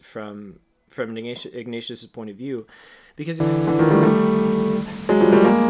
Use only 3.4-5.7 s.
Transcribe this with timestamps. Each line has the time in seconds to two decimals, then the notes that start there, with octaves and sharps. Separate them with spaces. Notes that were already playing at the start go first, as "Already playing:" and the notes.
Already playing: D3 E3
3.67 D3 E3
3.79 D#3 F3
3.91 G3 A3
4.02 G3 A3
5.09 F#3 G#3
5.21 F3 G3
5.32 G3 A3
5.44 G#3 A#3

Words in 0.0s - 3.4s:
from from Ignatius, Ignatius's point of view, because